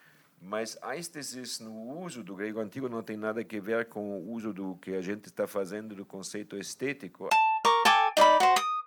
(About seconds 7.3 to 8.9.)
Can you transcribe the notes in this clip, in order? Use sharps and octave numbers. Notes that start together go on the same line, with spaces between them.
A5
A#4 C#6 D6
A4 G5 G#5 D6
D#4 D5 E5 B5
F#4 C5
D#6